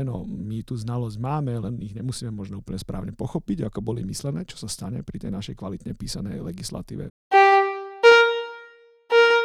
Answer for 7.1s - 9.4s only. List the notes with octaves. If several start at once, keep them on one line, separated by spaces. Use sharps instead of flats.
G4
A#4
A#4